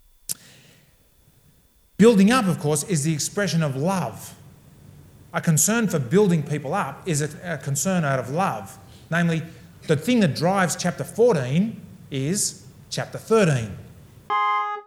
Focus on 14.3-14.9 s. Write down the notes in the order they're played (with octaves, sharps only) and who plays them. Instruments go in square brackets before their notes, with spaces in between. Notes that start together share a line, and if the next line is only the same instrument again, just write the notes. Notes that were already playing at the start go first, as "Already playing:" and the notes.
Already playing: [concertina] G#4 C6